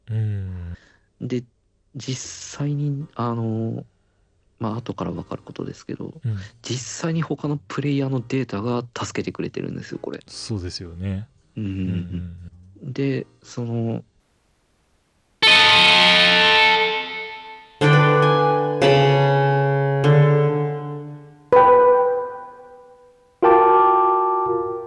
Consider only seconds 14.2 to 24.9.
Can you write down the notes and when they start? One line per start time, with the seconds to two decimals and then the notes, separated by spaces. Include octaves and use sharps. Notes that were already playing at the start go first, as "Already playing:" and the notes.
15.43 A4 D#5
17.81 D3 D4 D5 G5
17.93 B4
18.22 G#5
18.82 C#3 A5 B5
20.04 D3
21.53 B4 G5
23.43 F4 F#4 A#4 G5 A5 D6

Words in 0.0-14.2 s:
うん。で、実際に、あの、まあ後からわかることですけど、うん実際に他のプレイヤーのデータが助けてくれてるんですよ、これ。そうですよね。うんうんで、その、